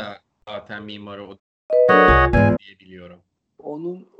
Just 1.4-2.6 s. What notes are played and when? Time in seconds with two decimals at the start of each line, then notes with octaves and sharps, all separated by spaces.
1.70 B4 D#5
1.89 F#3 D4 A4 A#4 C#5 D#5 F#5
2.08 C2 F4 G#4
2.33 G#1 E2 G#3 G#5